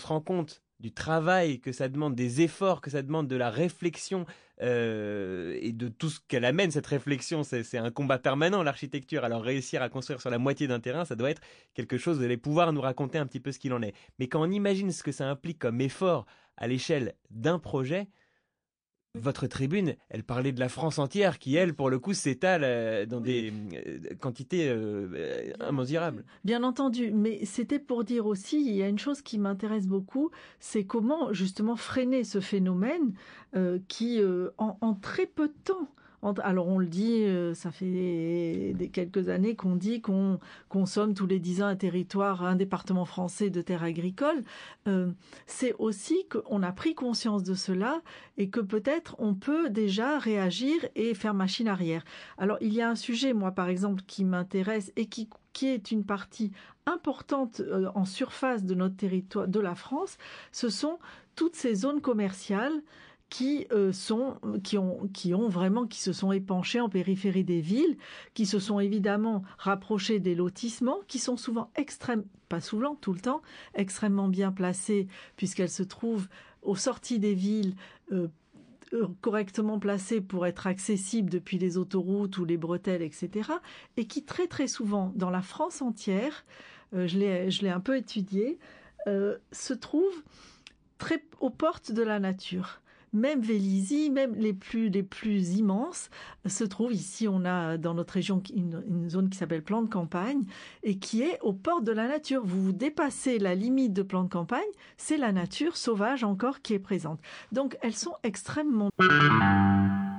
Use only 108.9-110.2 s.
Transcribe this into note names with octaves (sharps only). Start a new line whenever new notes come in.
F#3
D3
D3
A2
G2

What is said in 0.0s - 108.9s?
se rend compte du travail que ça demande, des efforts que ça demande, de la réflexion euh, et de tout ce qu'elle amène cette réflexion. C'est un combat permanent l'architecture. Alors réussir à construire sur la moitié d'un terrain, ça doit être quelque chose. Vous allez pouvoir nous raconter un petit peu ce qu'il en est. Mais quand on imagine ce que ça implique comme effort à l'échelle d'un projet, votre tribune, elle parlait de la France entière qui, elle, pour le coup, s'étale euh, dans des euh, quantités euh, immensurables. Bien entendu, mais c'était pour dire aussi, il y a une chose qui m'intéresse beaucoup, c'est comment justement freiner ce phénomène qui, en, très peu de temps, alors on le dit, euh, ça fait des quelques années qu'on dit qu'on consomme tous les dix ans un territoire, un département français de terres agricoles. Euh, c'est aussi qu'on a pris conscience de cela et que peut-être on peut déjà réagir et faire machine arrière. Alors il y a un sujet, moi par exemple, qui m'intéresse et qui qui est une partie importante euh, en surface de notre territoire, de la France, ce sont toutes ces zones commerciales qui euh, sont qui ont qui ont vraiment qui se sont épanchés en périphérie des villes, qui se sont évidemment rapprochés des lotissements, qui sont souvent extrêmement pas souvent tout le temps extrêmement bien placés puisqu'elles se trouvent aux sorties des villes. Euh, euh, correctement placées pour être accessibles depuis les autoroutes ou les bretelles, etc., et qui très très souvent, dans la France entière, je l'ai un peu étudié, se trouvent très aux portes de la nature même Vélizy, même les plus les plus immenses, se trouvent ici. On a dans notre région une, zone qui s'appelle plan de campagne et qui est au port de la nature. Vous dépassez la limite de plan de campagne, c'est la nature sauvage encore qui est présente. Donc elles sont extrêmement